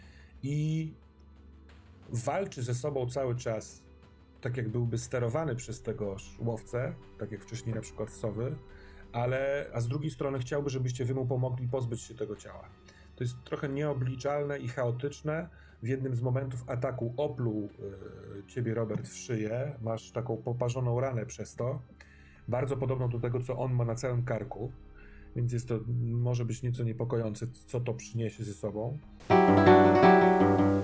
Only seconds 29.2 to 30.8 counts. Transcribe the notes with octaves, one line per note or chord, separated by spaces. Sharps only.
F#3 E4 G4
G2
E4
F#3 D4 F#4
F#3
F#4
F#3 E4 G4
F#3
G2
G2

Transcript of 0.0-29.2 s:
i walczy ze sobą cały czas, tak jak byłby sterowany przez tego łowcę, tak jak wcześniej na przykład sowy, ale a z drugiej strony chciałby, żebyście wy mu pomogli pozbyć się tego ciała. To jest trochę nieobliczalne i chaotyczne. W jednym z momentów ataku opluł y, ciebie Robert w szyję. Masz taką poparzoną ranę przez to. Bardzo podobną do tego, co on ma na całym karku. Więc jest to, może być nieco niepokojące, co to przyniesie ze sobą.